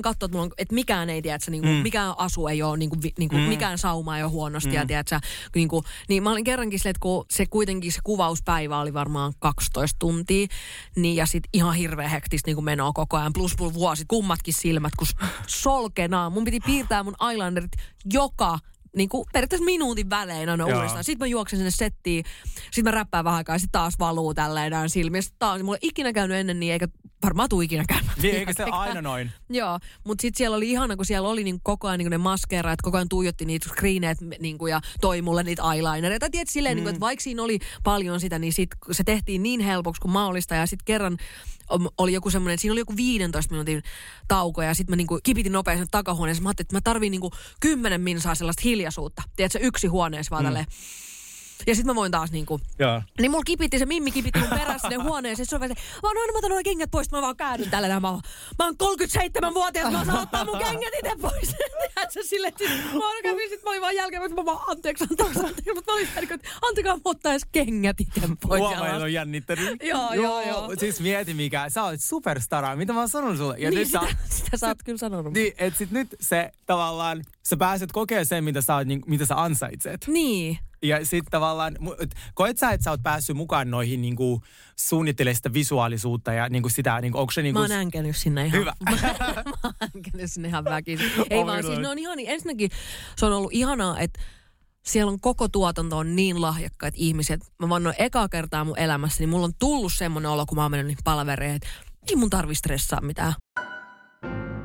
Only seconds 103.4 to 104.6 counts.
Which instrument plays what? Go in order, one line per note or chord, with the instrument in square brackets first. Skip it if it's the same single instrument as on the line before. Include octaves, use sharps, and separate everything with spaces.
[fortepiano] B5 F#6
[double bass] G#1 A2 [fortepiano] F3 C4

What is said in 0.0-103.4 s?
katsoa, että, mulla on, että mikään ei, tiedätkö, niin kuin, mm. mikään asu ei ole, niin kuin, niin kuin, mm. mikään sauma ei ole huonosti. Mm. Ja, tiedätkö, niin, kuin, niin mä olin kerrankin silleen, että kun se kuitenkin se kuvauspäivä oli varmaan 12 tuntia, niin ja sitten ihan hirveä hektistä niin kuin menoa koko ajan. Plus plus vuosi, kummatkin silmät, kun solkenaa. Mun piti piirtää mun eyelinerit joka niin kuin periaatteessa minuutin välein aina Joo. uudestaan. Sitten mä juoksen sinne settiin, sitten mä räppään vähän aikaa, sitten taas valuu tälleen silmiä. Sitten taas, mulla ei ikinä käynyt ennen niin, eikä varmaan tuu ikinä käymään. Niin, eikö se aina noin? Joo, mutta sitten siellä oli ihana, kun siellä oli niin koko ajan niin ne maskerat, koko ajan tuijotti niitä screeneet niin kuin, ja toi mulle niitä eyelinereita. Tiedät silleen, mm. niin kuin, että vaikka siinä oli paljon sitä, niin sit, se tehtiin niin helpoksi kuin mahdollista. Ja sitten kerran oli joku semmoinen, siinä oli joku 15 minuutin tauko ja sitten mä niinku kipitin nopeasti takahuoneessa. Mä ajattelin, että mä tarviin niinku 10 minsaa sellaista hiljaisuutta. Tiedätkö, yksi huoneessa vaan mm. tälleen ja sitten mä voin taas niinku... Joo. Niin mulla kipitti se mimmi kipitti mun perässä sinne huoneeseen. Se on vaan, mä oon aina otan kengät pois, mä vaan käännyn tällä mä, oon, mä oon 37-vuotias, mä saan ottaa mun kengät itse pois. Tiedätkö silleen, että mä oon kävin, sit mä olin vaan jälkeen, että mä vaan anteeksi, anteeksi, anteeksi. Mutta mä olin että antakaa mä ottaa edes kengät itse pois. Huomaan, on jännittänyt. joo, joo, joo. Siis mieti mikä, sä olet superstara, mitä mä oon sanonut sulle. Ja niin, nyt sitä, sä, sitä sä oot kyllä sanonut. Niin, et sit nyt se tavallaan, sä pääset kokemaan sen, mitä sä, oot, niin, mitä sä ansaitset. Niin. Ja sitten tavallaan, koet sä, että sä oot päässyt mukaan noihin niinku suunnittelemaan visuaalisuutta ja niinku sitä, niinku, onko se niinku... Mä oon änkellyt sinne ihan. Hyvä. mä oon sinne ihan väkisin. Ei vaan siis ne on ihan, ensinnäkin se on ollut ihanaa, että siellä on koko tuotanto on niin lahjakkaat ihmiset. Mä vannoin ekaa kertaa mun elämässä, niin mulla on tullut semmoinen olo, kun mä oon mennyt niihin palvereihin, että ei mun tarvi stressaa mitään.